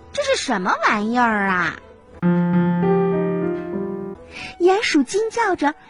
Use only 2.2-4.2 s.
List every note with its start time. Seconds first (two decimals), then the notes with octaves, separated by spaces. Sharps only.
2.22 F3
2.53 F3
2.83 G4
3.12 D#4
3.42 F4
3.73 G3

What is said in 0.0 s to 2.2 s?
这是什么玩意儿啊？